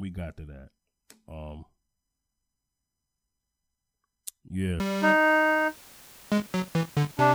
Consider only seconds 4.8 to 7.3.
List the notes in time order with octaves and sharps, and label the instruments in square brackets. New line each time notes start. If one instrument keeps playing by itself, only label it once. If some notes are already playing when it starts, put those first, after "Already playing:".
Already playing: [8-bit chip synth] G3
[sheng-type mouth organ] D#4
[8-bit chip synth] G#3
F#3
E3
D3
[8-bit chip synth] C3 [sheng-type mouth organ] D4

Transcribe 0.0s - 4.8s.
we got to that. Um Yeah,